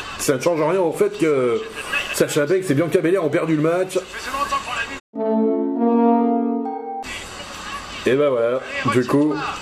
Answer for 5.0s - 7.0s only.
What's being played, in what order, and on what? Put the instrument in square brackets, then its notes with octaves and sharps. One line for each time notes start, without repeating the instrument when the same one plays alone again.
[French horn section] A3 [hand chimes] C#4
[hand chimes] F4
[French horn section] A#3 [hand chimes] C#4
[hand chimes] A4
A#4
G5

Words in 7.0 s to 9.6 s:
Et bah voilà, du coup,